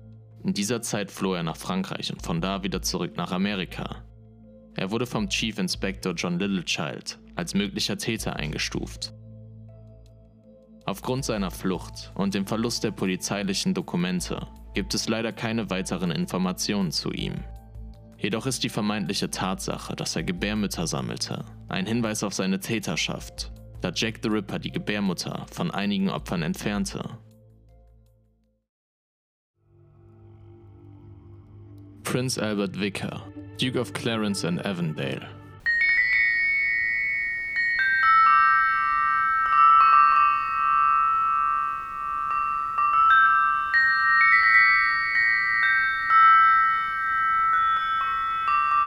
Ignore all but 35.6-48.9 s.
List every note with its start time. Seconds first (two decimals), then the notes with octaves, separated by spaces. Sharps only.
35.66 A#6
35.81 C#7
35.89 A#6
35.97 B6
36.13 C#7
37.56 A#6
37.79 G6
38.03 E6
38.26 D6
39.46 E6
39.53 D6
39.58 E6
39.70 D6
39.81 C#6
39.93 D6
40.12 C#6
40.16 D6
42.31 D6
42.78 D6
42.93 E6
43.10 G6
43.26 G6
43.74 A#6
44.21 C#7
44.32 B6
44.43 A#6
44.54 B6
45.15 A#6
45.63 G6
46.10 E6
47.53 F#6
47.77 E6
48.01 C#6
48.48 D6
48.71 D6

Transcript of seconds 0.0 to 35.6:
In dieser Zeit floh er nach Frankreich und von da wieder zurück nach Amerika. Er wurde vom Chief Inspector John Littlechild als möglicher Täter eingestuft. Aufgrund seiner Flucht und dem Verlust der polizeilichen Dokumente gibt es leider keine weiteren Informationen zu ihm. Jedoch ist die vermeintliche Tatsache, dass er Gebärmütter sammelte, ein Hinweis auf seine Täterschaft, da Jack the Ripper die Gebärmutter von einigen Opfern entfernte. Prince Albert Vicar, Duke of Clarence and Avondale.